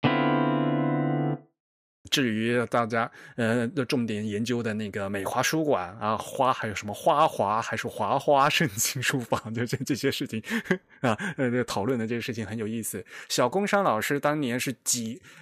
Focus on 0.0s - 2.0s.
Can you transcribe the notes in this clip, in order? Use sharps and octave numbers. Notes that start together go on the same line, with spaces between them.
D3 B3 C4 E4 F4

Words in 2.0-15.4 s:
至于大家呃的重点研究的那个美华书馆啊，花还有什么花华还是华花圣经书房， 就这这些事情啊，呃讨论的这个事情很有意思。小工山老师当年是几？